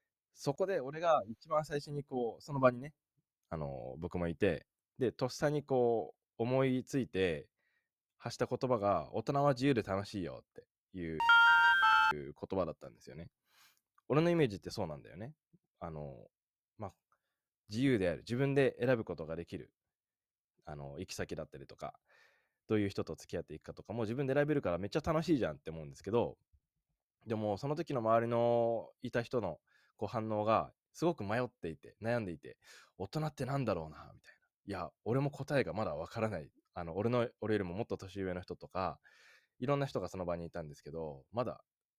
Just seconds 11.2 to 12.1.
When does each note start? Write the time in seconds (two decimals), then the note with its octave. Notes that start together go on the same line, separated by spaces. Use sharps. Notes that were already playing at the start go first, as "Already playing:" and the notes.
Already playing: A#5
11.29 F6
11.47 G6
11.64 G6
11.82 A5 E6
11.93 F6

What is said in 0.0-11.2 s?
そこで俺が一番最初にこう、その場にね、あの、僕もいて、で、とっさにこう、思いついて、発した言葉が、大人は自由で楽しいよってい